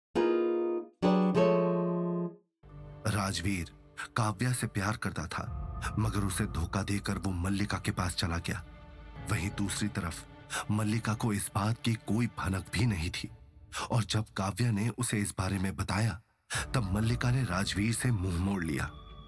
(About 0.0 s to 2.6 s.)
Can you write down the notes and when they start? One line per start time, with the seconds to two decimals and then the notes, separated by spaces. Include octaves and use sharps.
0.15 A#3 D#4 F4 G#4 B4
1.02 F#3 D4 G4 G#4 B4 D5
1.35 F3 G#3 A3 A4 C#5